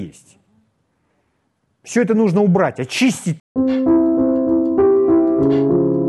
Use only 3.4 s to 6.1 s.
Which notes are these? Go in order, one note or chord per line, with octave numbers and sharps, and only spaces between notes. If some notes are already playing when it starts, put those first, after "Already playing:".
C4
E4
C4
E4
G4
E4
C#3
F3